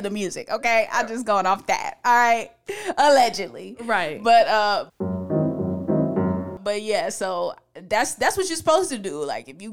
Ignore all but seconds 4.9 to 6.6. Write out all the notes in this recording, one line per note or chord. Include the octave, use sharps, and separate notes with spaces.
F#2
D#3 F#3 C4 E4
F#2
D#3 F#3 C4 E4
F#2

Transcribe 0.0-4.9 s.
the music. Okay, I'm just going off that. All right, allegedly. Right. But uh,